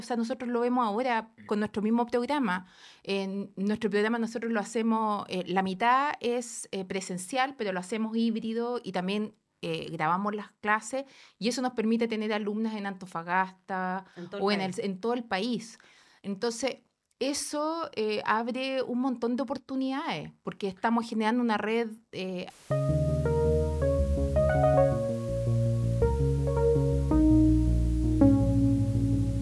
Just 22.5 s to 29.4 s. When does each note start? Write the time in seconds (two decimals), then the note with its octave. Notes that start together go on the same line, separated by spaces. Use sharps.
22.70 C#3 D#5
22.89 D#2
23.08 D#2
23.25 D#2 A#4
23.45 D#2
23.63 D#2
23.82 C#3 C#5
23.99 C#2
24.17 C#3
24.36 C#2 D#5
24.49 F#5
24.55 C#3
24.63 D#5
24.74 C#3 C#5
24.92 A#2
25.09 A#2
25.29 A#1
25.47 A#2
25.65 A#2
25.83 A#1
26.01 C#2 A#4
26.20 C#3
26.38 C#3
26.47 C#5
26.56 C#2 A#4
26.76 C#3
26.93 C#2
27.11 A#1 D#4
27.30 A#2
27.49 A#1
27.67 A#1
27.85 A#1
28.04 A#2
28.21 G#2 C#4
28.41 A#1
28.58 A#1
28.77 G#2
28.95 A#1
29.13 G#2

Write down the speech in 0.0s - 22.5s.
O sea, nosotros lo vemos ahora con nuestro mismo programa. En nuestro programa nosotros lo hacemos, eh, la mitad es eh, presencial, pero lo hacemos híbrido y también eh, grabamos las clases y eso nos permite tener alumnas en Antofagasta o en, el, en, todo el país. Entonces, eso abre un montón de oportunidades porque estamos generando una red